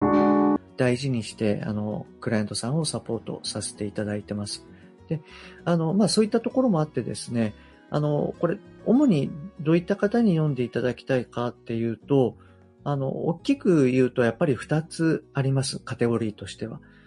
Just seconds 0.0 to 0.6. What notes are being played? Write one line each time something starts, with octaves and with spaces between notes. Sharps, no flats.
D3 G#3 D4 F#4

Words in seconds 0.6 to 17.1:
大事にして、あの、クライアントさんをサポートさせていただいてます。で、あの、まあそういったところもあってですね、あの、これ、主にどういった方に読んでいただきたいかっていうと、あの、大きく言うとやっぱり2つあります、カテゴリーとしては。